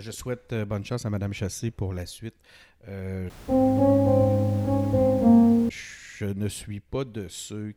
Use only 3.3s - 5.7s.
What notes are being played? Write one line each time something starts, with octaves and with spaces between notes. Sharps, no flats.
G#2 C4
C#4
C4
C#4
C4
A#3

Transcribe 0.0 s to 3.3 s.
je souhaite euh, bonne chance à Mme Chassé pour la suite. Euh,